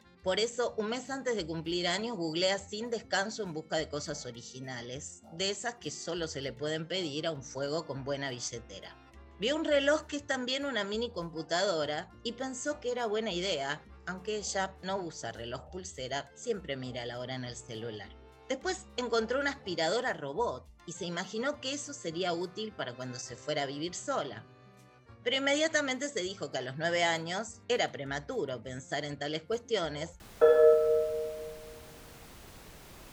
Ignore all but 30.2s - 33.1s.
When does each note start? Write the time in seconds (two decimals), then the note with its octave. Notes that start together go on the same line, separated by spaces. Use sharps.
30.41 A#4 D#5